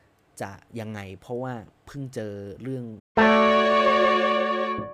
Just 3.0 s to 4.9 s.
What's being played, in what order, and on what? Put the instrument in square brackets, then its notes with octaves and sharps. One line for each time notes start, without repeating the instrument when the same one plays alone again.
[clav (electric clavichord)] A3 A5 [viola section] F#4 C#5 D5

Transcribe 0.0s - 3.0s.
จะยังไง เพราะว่าเพิ่งเจอเรื่อง